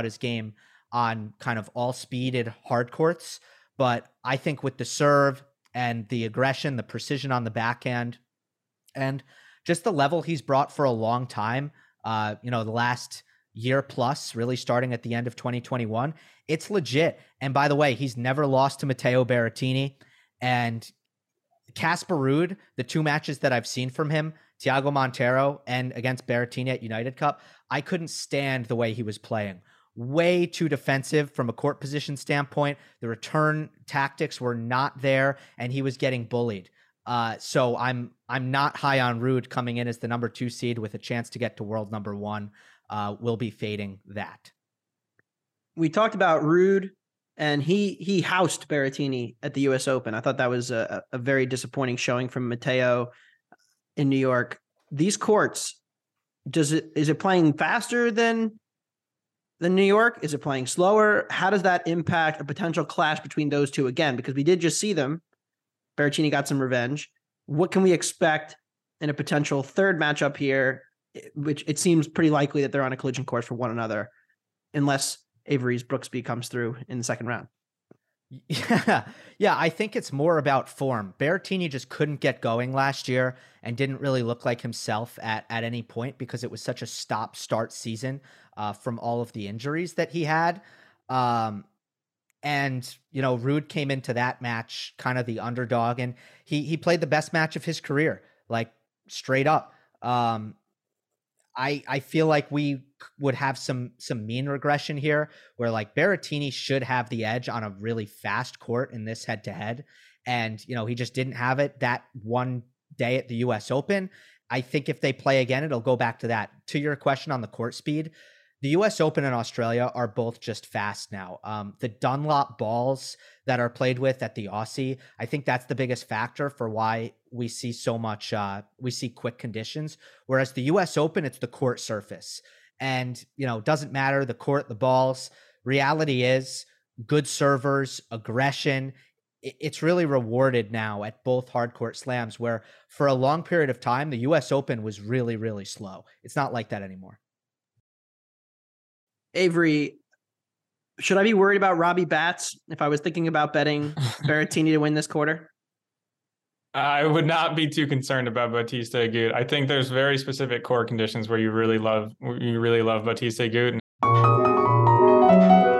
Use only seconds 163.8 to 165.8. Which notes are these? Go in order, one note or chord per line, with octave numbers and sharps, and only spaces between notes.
A#2 C#6
D#6
G#3 B3 F#4
D#6
C#6
A#2 B5
A#5
G#3 B3 F#4
D#5
F#5
F#3 E5
F#5
B3 F#4 B4